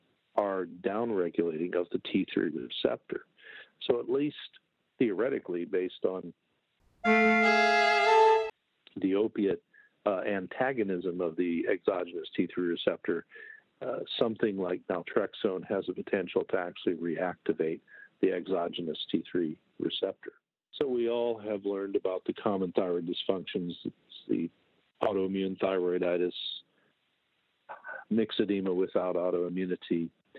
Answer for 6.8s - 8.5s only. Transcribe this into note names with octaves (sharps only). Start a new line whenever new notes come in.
A3 F5
G#4 E5
A4